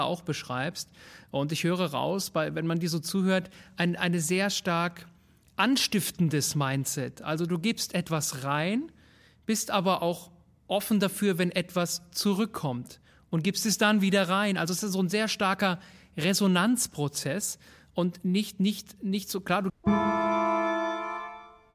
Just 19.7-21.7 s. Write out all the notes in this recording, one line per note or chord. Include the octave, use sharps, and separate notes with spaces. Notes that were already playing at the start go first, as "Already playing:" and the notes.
G#3 E4 F4 A4 D6